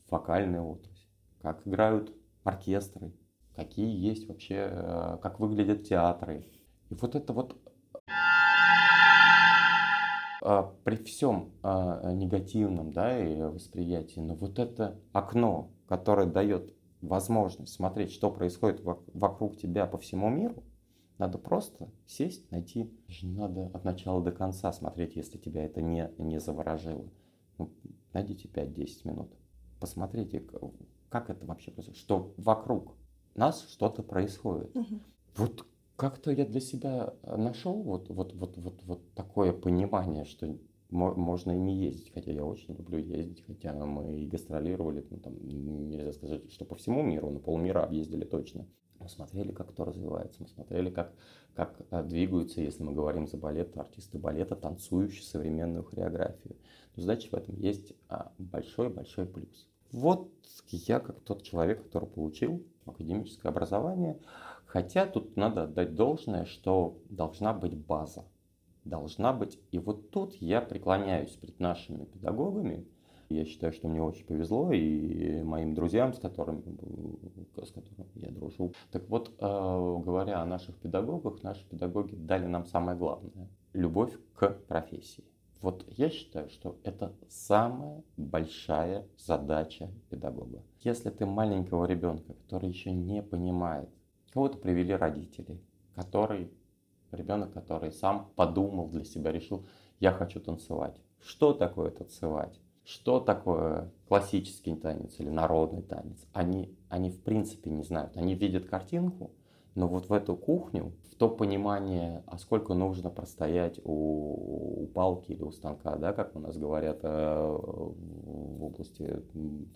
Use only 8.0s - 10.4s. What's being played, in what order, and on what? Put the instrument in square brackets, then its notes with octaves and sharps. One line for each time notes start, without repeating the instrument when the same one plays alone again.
[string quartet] G#5 A5 B5 F6 G6 A6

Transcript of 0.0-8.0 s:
в вокальной отрасли, как играют оркестры, какие есть вообще, э, как выглядят театры. И вот это вот